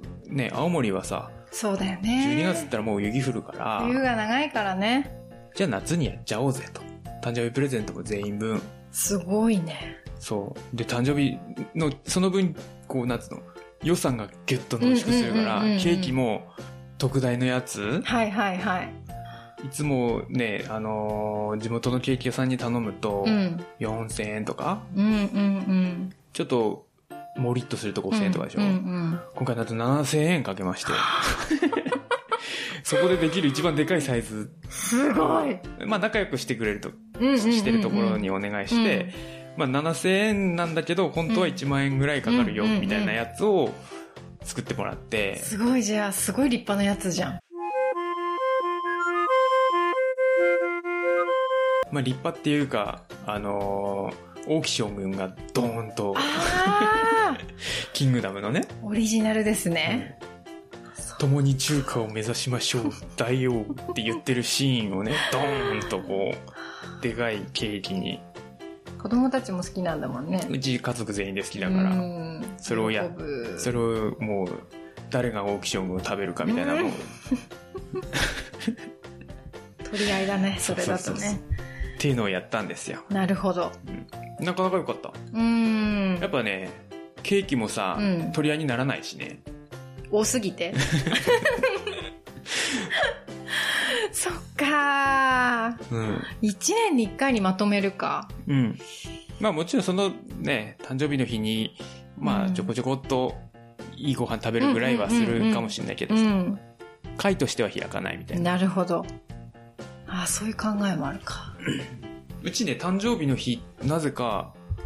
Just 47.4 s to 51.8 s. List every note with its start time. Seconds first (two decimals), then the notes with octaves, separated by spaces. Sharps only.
47.50 F4
47.60 G#5
47.72 C5
47.94 F4 C6
48.16 F4
48.38 C5
48.60 F4
48.82 F4 G#6
48.99 F6
49.04 F4
49.13 D#6
49.26 C5 C6
49.49 C5
49.71 F4
49.93 C5
50.15 C5
50.37 F4
50.59 F4
50.82 F4
51.03 C5
51.16 D#6
51.26 C5 C6
51.48 C5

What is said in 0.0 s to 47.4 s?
ね、青森はさ、そうだよね。12月ったらもう雪降るから、冬が長いからね。じゃあ夏にやっちゃおうぜと。誕生日プレゼントも全員分。すごいね。そう。で、誕生日の、その分、こう、なんつうの、予算がギュッと濃縮するから、ケーキも特大のやつ、はいはいはい。いつもね、あのー地元のケーキ屋さんに頼むとう、ん。4000円とか、うんうんうん。ちょっと、もりっとすると5000円とかでしょ、うんうん今回だと7000円かけまして。そこでできる一番でかいサイズ。すごい。まあ仲良くしてくれると、してるところにお願いして、まあ7000円なんだけど、本当は1万円ぐらいかかるよ、うんみたいなやつを 作ってもらって、すごいじゃあ、すごい立派なやつじゃん。